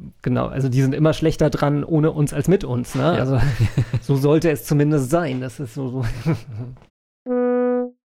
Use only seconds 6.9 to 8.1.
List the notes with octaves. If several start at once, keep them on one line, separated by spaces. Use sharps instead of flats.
B3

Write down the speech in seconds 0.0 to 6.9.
genau, also die sind immer schlechter dran ohne uns als mit uns, ne? Ja. Also so sollte es zumindest sein. Das ist so, so